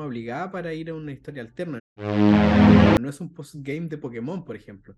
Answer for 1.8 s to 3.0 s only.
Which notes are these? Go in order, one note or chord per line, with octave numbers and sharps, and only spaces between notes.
G#2
E2
F2